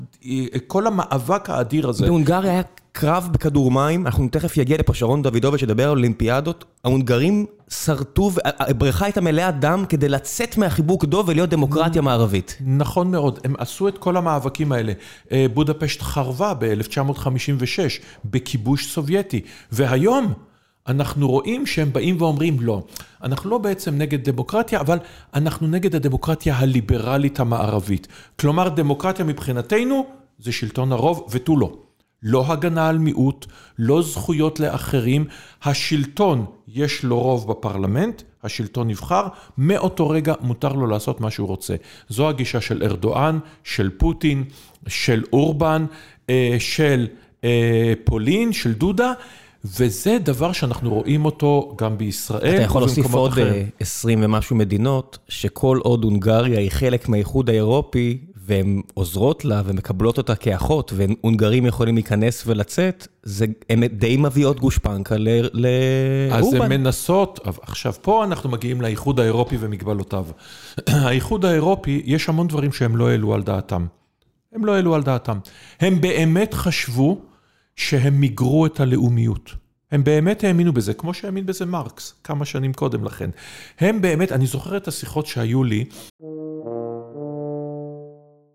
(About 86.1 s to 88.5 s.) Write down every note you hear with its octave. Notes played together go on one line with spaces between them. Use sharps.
D#3
A#2
D3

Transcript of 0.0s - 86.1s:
אה, כל המאבק האדיר הזה. בהונגריה היה קרב בכדור מים, אנחנו תכף יגיע לפה שרון דוידוביץ' שידבר על אולימפיאדות, ההונגרים שרטו, הבריכה הייתה מלאה דם כדי לצאת מהחיבוק דוב ולהיות דמוקרטיה מערבית. נכון מאוד, הם עשו את כל המאבקים האלה. בודפשט חרבה ב-1956 בכיבוש סובייטי, והיום אנחנו רואים שהם באים ואומרים לא, אנחנו לא בעצם נגד דמוקרטיה, אבל אנחנו נגד הדמוקרטיה הליברלית המערבית. כלומר, דמוקרטיה מבחינתנו זה שלטון הרוב ותו לא. לא הגנה על מיעוט, לא זכויות לאחרים. השלטון, יש לו רוב בפרלמנט, השלטון נבחר, מאותו רגע מותר לו לעשות מה שהוא רוצה. זו הגישה של ארדואן, של פוטין, של אורבן, אה, של אה, פולין, של דודה. וזה דבר שאנחנו רואים אותו גם בישראל. אתה יכול להוסיף עוד 20 ומשהו מדינות, שכל עוד הונגריה היא חלק מהאיחוד האירופי, והן עוזרות לה ומקבלות אותה כאחות, והונגרים יכולים להיכנס ולצאת, זה, הן די מביאות גושפנקה לאורבן. אז הן מנסות, עכשיו פה אנחנו מגיעים לאיחוד האירופי ומגבלותיו. האיחוד האירופי, יש המון דברים שהם לא העלו על דעתם. הם לא העלו על דעתם. הם באמת חשבו שהם מיגרו את הלאומיות. הם באמת האמינו בזה, כמו שהאמין בזה מרקס, כמה שנים קודם לכן. הם באמת, אני זוכר את השיחות שהיו לי